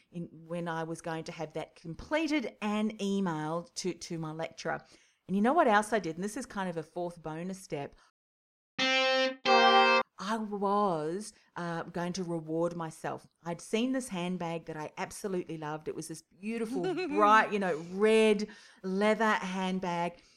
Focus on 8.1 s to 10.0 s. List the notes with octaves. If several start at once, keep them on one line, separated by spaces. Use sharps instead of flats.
C4
A#3 G4 C5